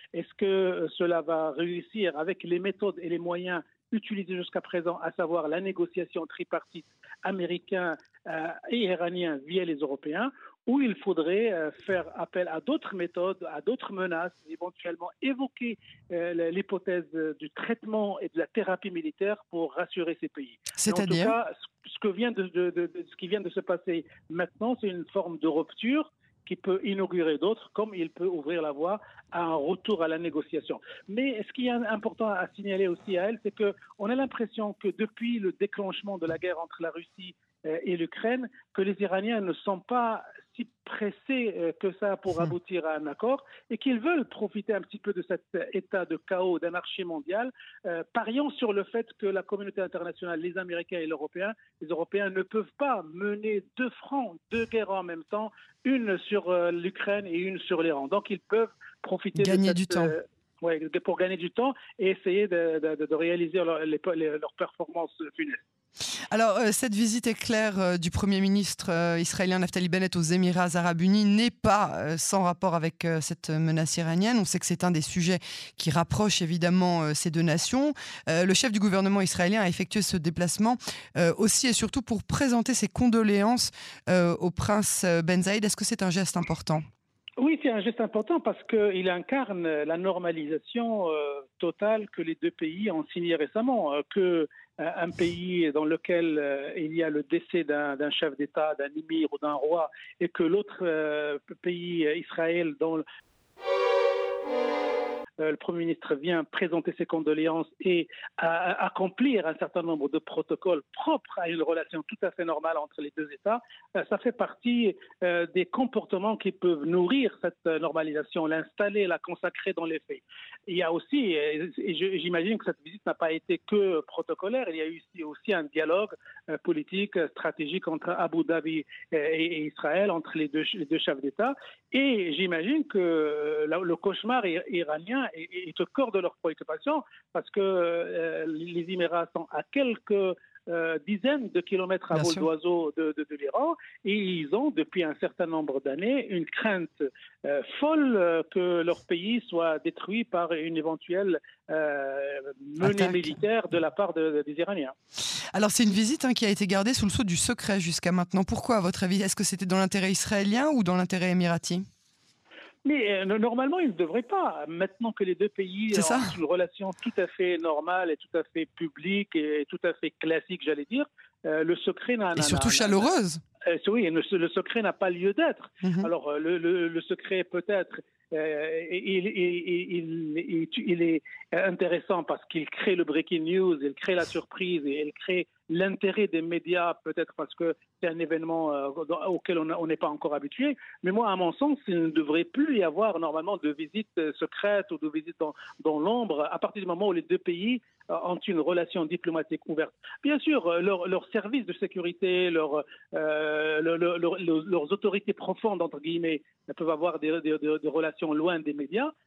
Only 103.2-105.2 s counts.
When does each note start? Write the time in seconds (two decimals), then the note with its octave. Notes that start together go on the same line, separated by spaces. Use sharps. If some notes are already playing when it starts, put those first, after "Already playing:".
103.60 G4 A#4 B4 C#5
104.43 B3 D4 G#4 A#4 C5